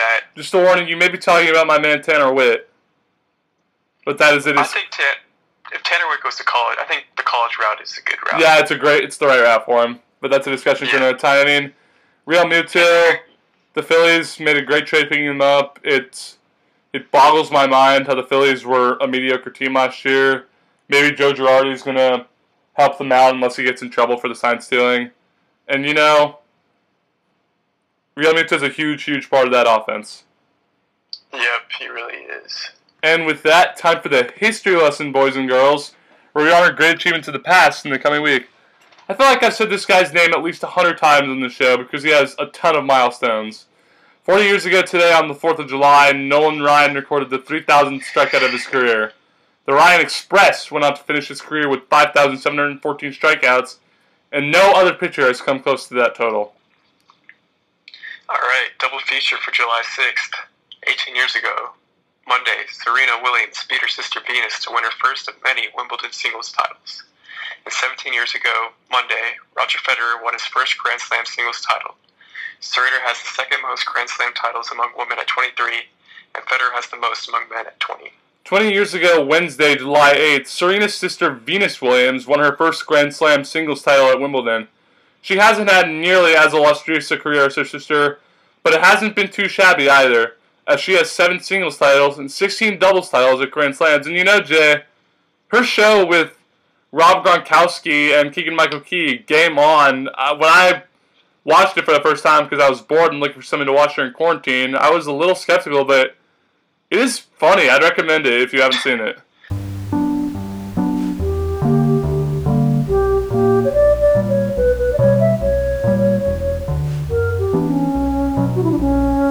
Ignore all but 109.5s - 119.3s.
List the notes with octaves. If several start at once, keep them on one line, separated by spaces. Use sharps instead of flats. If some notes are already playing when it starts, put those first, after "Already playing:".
G2
F#3 B3 D4
G2
F#3 B3 D4
E2 G4
D3 A#3
D2
D3 G3 A#3
B1 G4
A#2 A#3 G4
C#5
A#1 D5
D5
A#2 G3
C#5
B1 B4
B4
D5
B2 G3 C#5
E5
B1 C#5
A#2 G3
E1
D2 D3
F#2 A#4
G4
E3 B3 D4
C#4
B1
B2 F#3
F#4
E4
D4
A#1 C#4